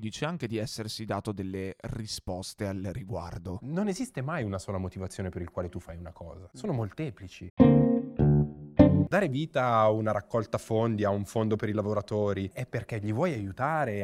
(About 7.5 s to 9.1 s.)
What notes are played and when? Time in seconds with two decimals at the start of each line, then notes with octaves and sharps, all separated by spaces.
7.60 D2 D3 A#3 C4
8.19 D2 D3
8.79 F#2 D3 C4 D4